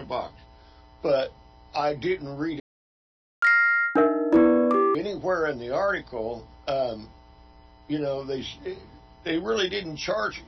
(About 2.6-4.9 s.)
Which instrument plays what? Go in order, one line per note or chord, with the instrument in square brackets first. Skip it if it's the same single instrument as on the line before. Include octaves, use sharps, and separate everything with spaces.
[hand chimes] F6 A#6 C7
[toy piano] D4 A#4 E5 [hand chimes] D#4
[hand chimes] B3 B4 D5 [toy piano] E4
[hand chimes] G4 D6